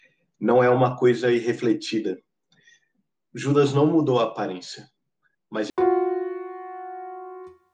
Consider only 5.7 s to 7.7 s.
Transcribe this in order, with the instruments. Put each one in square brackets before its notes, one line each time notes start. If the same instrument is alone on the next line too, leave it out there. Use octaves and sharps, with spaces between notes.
[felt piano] F4 F#4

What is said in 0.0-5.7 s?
não é uma coisa irrefletida. Judas não mudou a aparência, mas